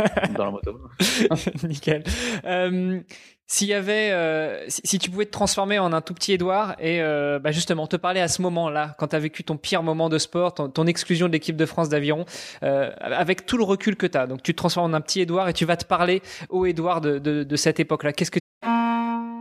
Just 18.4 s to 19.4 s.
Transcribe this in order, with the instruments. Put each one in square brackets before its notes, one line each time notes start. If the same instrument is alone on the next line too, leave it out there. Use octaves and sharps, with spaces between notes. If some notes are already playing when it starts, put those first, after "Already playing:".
[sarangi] A#3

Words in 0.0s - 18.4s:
dans la moto. Nickel. Euh, s'il y avait, euh, si, tu pouvais te transformer en un tout petit Edouard et euh, bah justement te parler à ce moment-là, quand tu as vécu ton pire moment de sport, ton, exclusion de l'équipe de France d'aviron, euh, avec tout le recul que tu as, donc tu te transformes en un petit Edouard et tu vas te parler au Edouard de, de, de cette époque-là, qu'est-ce que